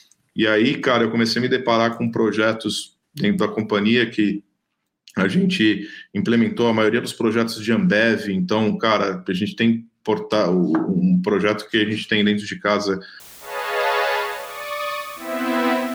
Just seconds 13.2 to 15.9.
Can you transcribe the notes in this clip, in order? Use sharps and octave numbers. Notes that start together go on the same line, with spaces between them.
G#4 B4 C#5 D#5 F5 A5
D5 C#6 D#6
B3 C4 E4 E5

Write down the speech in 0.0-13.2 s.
E aí, cara, eu comecei a me deparar com projetos dentro da companhia que a gente implementou a maioria dos projetos de Ambev. Então, cara, a gente tem um projeto que a gente tem dentro de casa,